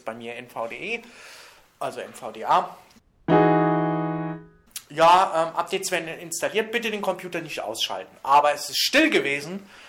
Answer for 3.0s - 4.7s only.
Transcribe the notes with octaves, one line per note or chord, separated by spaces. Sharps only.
E3 D#4 F#4 G#4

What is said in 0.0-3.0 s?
bei mir NVDE, also NVDA,